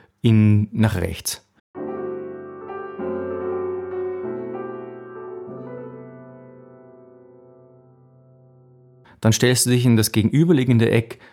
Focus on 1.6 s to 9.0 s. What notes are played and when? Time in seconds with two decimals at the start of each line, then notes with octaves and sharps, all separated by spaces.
1.75 G2 D3 A3 C4 E4 F#4
1.87 G4
1.97 F#4
2.61 A4
2.68 G4
2.98 F#2 F#3 A3 C4
3.30 A4
3.41 F#4
3.51 G4
3.61 F#4
3.76 G4
3.91 F#4
4.23 B2 A3 C4 E4
4.54 G4
5.15 A4
5.26 G4
5.36 F#4
5.47 C3 F#3 B3 G4
5.57 A4
5.67 B4
5.77 A4